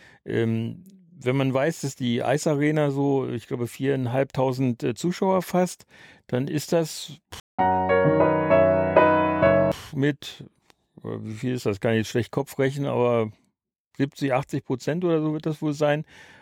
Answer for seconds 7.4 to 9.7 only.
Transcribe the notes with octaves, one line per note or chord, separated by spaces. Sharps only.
F#2 F#5 A#5
A#4 C#5
D#3
B4 D#5
F#2 C#5 E5
D#4 B4 D#5
F#1 C#5 E5